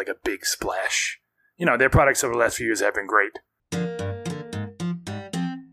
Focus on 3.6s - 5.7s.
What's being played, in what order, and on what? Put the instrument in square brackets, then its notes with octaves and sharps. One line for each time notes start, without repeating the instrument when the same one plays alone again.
[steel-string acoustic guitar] D3 F3 A#3
G2
F3
D3
G#2
F3
G#2 G3
F3 C4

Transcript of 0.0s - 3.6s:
like a big splash. You know, their products over the last few years have been great,